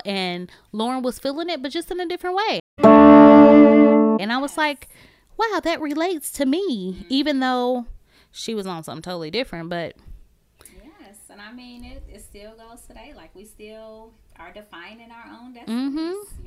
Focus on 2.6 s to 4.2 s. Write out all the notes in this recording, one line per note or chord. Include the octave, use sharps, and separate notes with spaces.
A3 D4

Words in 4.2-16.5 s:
And I was like, wow, that relates to me, mm-hmm. even though she was on something totally different. But and I mean it. It still goes today. Like we still are defining our own destinies. Mm-hmm.